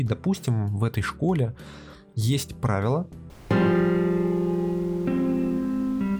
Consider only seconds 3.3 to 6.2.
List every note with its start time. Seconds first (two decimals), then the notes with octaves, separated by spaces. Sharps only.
3.51 F3 G3 G#4
5.07 G#3 C4
6.01 G3